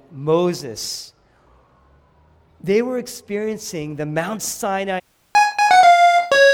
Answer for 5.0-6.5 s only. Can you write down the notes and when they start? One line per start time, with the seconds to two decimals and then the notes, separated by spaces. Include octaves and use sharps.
5.35 G#5
5.59 G#5
5.71 F#5
5.83 F5
6.32 C#5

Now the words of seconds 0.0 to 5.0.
Moses, they were experiencing the Mount Sinai